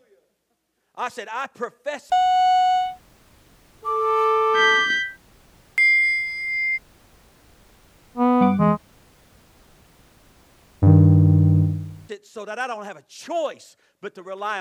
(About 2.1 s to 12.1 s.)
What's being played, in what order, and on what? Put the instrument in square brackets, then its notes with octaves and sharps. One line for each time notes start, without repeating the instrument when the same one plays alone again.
[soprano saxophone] F#5
[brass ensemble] A4 [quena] D6
[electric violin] G6 B6
[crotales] C7
[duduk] B3
[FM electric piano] G2 F#5 D6
[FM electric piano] E2 [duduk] G#3
[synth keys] G2 D#3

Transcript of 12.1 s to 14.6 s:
it so that I don't have a choice but to rely